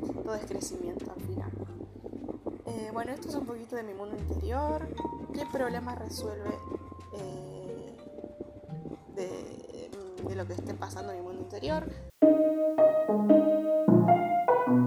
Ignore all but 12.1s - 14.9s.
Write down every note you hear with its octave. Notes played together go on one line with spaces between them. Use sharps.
D#4
D#5
G#3
D#4
A#1
F5
B4
B2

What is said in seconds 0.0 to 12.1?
todo es crecimiento al final. Eh, bueno, esto es un poquito de mi mundo interior. ¿Qué problema resuelve eh, de, de, lo que esté pasando en mi mundo interior?